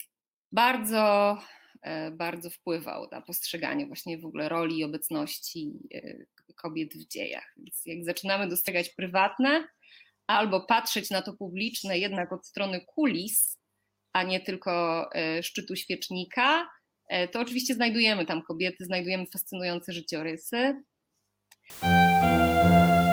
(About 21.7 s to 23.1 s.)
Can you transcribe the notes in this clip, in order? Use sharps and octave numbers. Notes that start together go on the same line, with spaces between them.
F2 G5
E2 F5
F2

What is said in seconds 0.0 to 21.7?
bardzo, e, bardzo wpływał na postrzeganie właśnie w ogóle roli i obecności e, kobiet w dziejach. Więc jak zaczynamy dostrzegać prywatne, albo patrzeć na to publiczne jednak od strony kulis, a nie tylko szczytu świecznika, to oczywiście znajdujemy tam kobiety, znajdujemy fascynujące życiorysy, E,